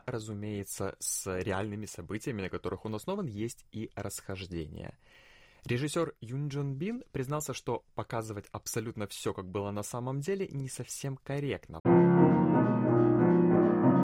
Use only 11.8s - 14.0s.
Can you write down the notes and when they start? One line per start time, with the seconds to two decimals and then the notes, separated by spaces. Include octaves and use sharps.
11.85 C#2 C#3 F3
12.17 F#2 D#3 A#3
12.51 B2 G#3 B3 D#4
12.83 B1 A#2 G#3 D#4
13.17 G#2 F3 B3 F#4
13.50 A#1 A#2 G#3 D#4
13.83 C#3 F#3 B3 D#4